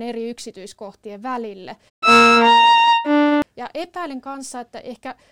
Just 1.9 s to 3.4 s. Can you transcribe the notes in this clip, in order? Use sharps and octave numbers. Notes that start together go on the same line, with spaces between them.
A#3 E6
A#5
D4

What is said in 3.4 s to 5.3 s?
Ja epäilen kanssa, että ehkä,